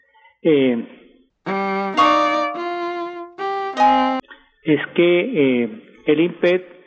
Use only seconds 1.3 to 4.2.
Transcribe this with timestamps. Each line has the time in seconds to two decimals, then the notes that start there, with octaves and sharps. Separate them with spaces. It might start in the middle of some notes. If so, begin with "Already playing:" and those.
1.46 G3
1.97 D#4 D5 F5 C#6 D#6
2.55 F4
3.39 G4
3.77 C4 D#5 G#5